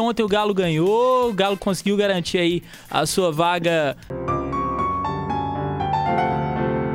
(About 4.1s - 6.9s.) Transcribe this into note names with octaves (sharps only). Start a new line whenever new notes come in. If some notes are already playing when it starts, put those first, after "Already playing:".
Already playing: C#2 C3 F3
C#2 D6
C3 F3 C#6
F#2 C#6
D3 G3 A5
F#2 G#5
D3 G3
D2 G5
A5
C3 F3 A3 F5
F#5
D2
C3 F3 A3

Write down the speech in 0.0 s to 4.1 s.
Ontem o Galo ganhou, o Galo conseguiu garantir aí a sua vaga